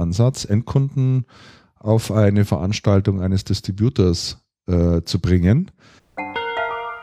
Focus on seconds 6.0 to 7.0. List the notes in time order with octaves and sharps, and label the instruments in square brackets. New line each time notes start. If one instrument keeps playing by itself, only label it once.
[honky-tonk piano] G2 [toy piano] C5 F#5 A5
[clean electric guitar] A#4 [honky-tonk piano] F#6 C7
[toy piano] E5 F5 A5 [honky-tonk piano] F6
[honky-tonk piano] D6 D#6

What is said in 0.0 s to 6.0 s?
Ansatz, Endkunden auf eine Veranstaltung eines Distributors äh, zu bringen.